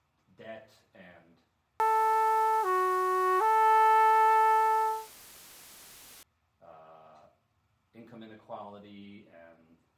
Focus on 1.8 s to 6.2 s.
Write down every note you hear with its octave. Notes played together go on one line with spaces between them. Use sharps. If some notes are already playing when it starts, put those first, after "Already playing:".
Already playing: A4
F#4
A4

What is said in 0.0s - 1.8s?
debt and